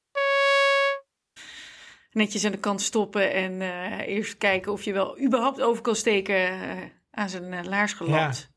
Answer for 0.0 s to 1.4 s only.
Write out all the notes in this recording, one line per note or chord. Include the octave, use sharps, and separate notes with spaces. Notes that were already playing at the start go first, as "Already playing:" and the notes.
C#5